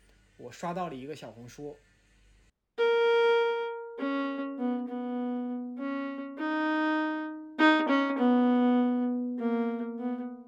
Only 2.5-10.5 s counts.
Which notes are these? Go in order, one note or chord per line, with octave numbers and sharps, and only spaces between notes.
A#4
C#4
B3
B3
C#4
D#4
D#4
C#4
B3
A#3
B3